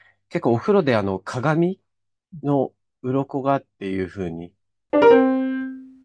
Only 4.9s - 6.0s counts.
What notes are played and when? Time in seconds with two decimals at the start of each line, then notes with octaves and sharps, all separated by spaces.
4.93 D4
5.02 A#4
5.10 C4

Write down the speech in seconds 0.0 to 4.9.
結構お風呂であの鏡の鱗がっていう風に